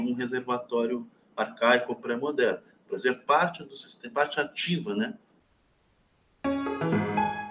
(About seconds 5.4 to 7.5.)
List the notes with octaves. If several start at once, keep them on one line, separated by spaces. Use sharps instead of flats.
C#4
G#4
E3
G#2
G#5